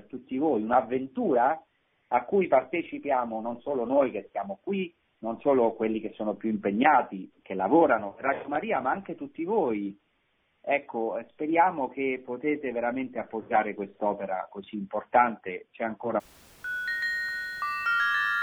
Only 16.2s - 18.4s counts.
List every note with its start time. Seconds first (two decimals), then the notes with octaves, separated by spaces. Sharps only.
16.64 F#6
16.88 A#6
17.02 A#6
17.29 F#6
17.62 D6
17.86 F6
18.00 G#6
18.14 A6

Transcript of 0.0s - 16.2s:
tutti voi, un'avventura a cui partecipiamo non solo noi che siamo qui, non solo quelli che sono più impegnati, che lavorano per Radio Maria, ma anche tutti voi. Ecco, speriamo che potete veramente appoggiare quest'opera così importante, c'è ancora